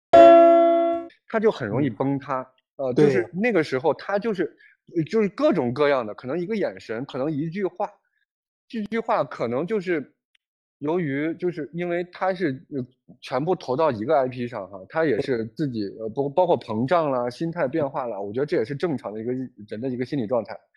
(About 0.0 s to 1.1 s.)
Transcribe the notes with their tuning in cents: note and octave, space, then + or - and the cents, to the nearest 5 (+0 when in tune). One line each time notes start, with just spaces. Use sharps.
C#4 -5 E4 +40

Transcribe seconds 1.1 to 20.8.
它就很容易崩塌。呃，就是那个时候，它就是就是各种各样的，可能一个眼神，可能一句话，这句话可能就是。由于就是因为他是 全部投到一个 IP 上哈，他也是自己呃包包括膨胀啦、心态变化了，我觉得这也是正常的一个人的一个心理状态。